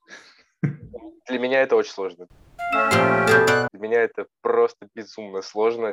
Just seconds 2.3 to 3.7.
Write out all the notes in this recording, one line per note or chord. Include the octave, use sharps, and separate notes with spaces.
F5
A3 C#4 E6 E7
A#2 F3 G4 C6
B2 G#4 A4 A5 G6
B2 D5 E5 F#6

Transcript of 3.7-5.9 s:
Для меня это просто безумно сложно.